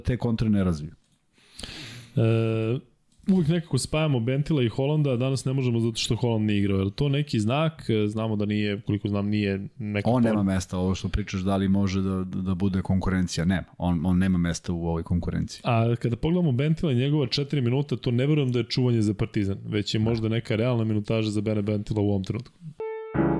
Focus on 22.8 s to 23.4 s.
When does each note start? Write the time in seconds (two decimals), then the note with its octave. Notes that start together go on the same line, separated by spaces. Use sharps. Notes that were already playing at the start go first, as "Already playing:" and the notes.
Already playing: A4
23.14 C#2 C#3 E3 G3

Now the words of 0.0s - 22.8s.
te kontre ne razviju. E, uvijek nekako spajamo Bentila i Holanda, a danas ne možemo zato što Holand nije igrao. Je to neki znak? E, znamo da nije, koliko znam, nije neka... On nema mesta, ovo što pričaš, da li može da, da bude konkurencija. Nema, on, on nema mesta u ovoj konkurenciji. A kada pogledamo Bentila i njegova 4 minuta, to ne verujem da je čuvanje za Partizan, već je možda neka realna minutaža za Bene Bentila u ovom trenutku.